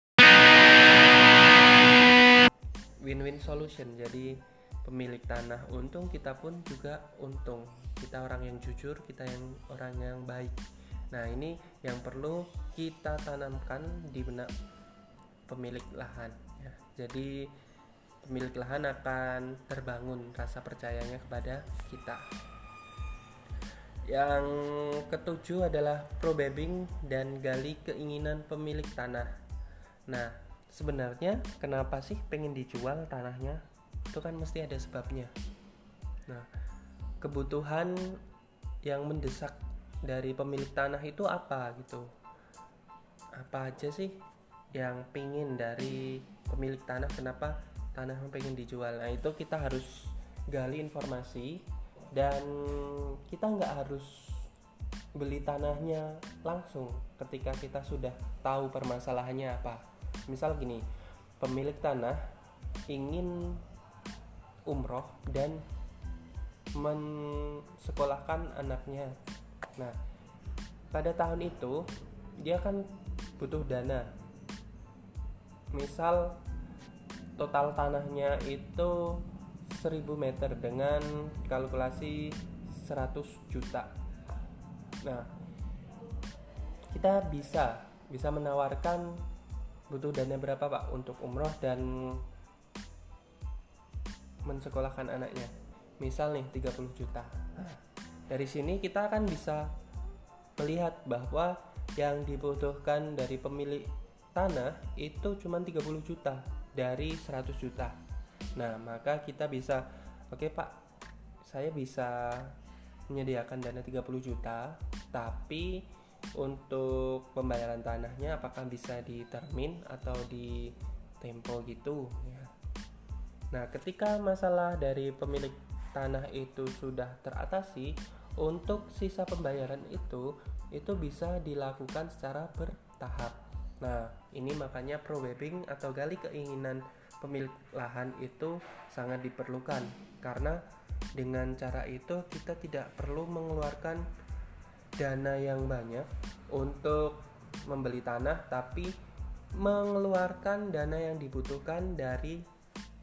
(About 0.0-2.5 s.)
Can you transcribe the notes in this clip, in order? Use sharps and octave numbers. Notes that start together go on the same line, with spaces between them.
B3 D#4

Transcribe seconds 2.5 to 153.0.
win-win solution. Jadi pemilik tanah untung, kita pun juga untung. Kita orang yang jujur, kita yang orang yang baik. Nah, ini yang perlu kita tanamkan di benak pemilik lahan ya. Jadi pemilik lahan akan terbangun rasa percayanya kepada kita. Yang ketujuh adalah probabing dan gali keinginan pemilik tanah. Nah, sebenarnya kenapa sih pengen dijual tanahnya? Itu kan mesti ada sebabnya. Nah, kebutuhan yang mendesak dari pemilik tanah itu apa gitu? Apa aja sih yang pingin dari pemilik tanah? Kenapa tanah yang pengen dijual? Nah itu kita harus gali informasi dan kita nggak harus beli tanahnya langsung ketika kita sudah tahu permasalahannya apa. Misal gini pemilik tanah ingin umroh dan mensekolahkan anaknya Nah, pada tahun itu dia kan butuh dana. Misal total tanahnya itu 1000 meter dengan kalkulasi 100 juta. nah kita bisa bisa menawarkan butuh dana berapa pak untuk umroh dan mensekolahkan anaknya. Misal nih 30 juta. Nah, dari sini kita akan bisa melihat bahwa yang dibutuhkan dari pemilik tanah itu cuma 30 juta dari 100 juta. Nah maka kita bisa oke okay, pak saya bisa menyediakan dana 30 juta tapi untuk pembayaran tanahnya apakah bisa di termin atau di tempo gitu ya nah ketika masalah dari pemilik tanah itu sudah teratasi untuk sisa pembayaran itu itu bisa dilakukan secara bertahap. Nah ini makanya pro atau gali keinginan pemilik lahan itu sangat diperlukan. Karena dengan cara itu kita tidak perlu mengeluarkan dana yang banyak untuk membeli tanah tapi mengeluarkan dana yang dibutuhkan dari